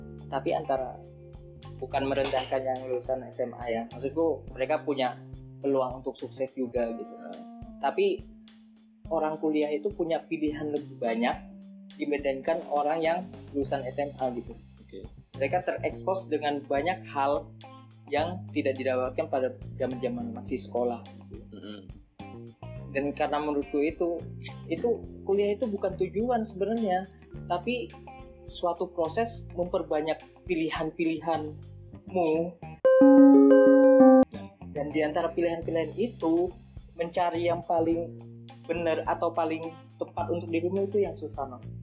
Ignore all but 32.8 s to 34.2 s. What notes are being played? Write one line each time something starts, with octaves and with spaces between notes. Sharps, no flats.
C5
C#4
C#4
G#4
C5
C#4
C5
C4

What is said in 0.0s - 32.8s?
tapi antara bukan merendahkan yang lulusan SMA ya. Maksudku mereka punya peluang untuk sukses juga gitu. Tapi orang kuliah itu punya pilihan lebih banyak dibandingkan orang yang lulusan SMA gitu. Oke. Mereka terekspos dengan banyak hal yang tidak didapatkan pada zaman-zaman masih sekolah. gitu. Mm-mm. Dan karena menurutku itu, itu kuliah itu bukan tujuan sebenarnya, tapi suatu proses memperbanyak pilihan-pilihanmu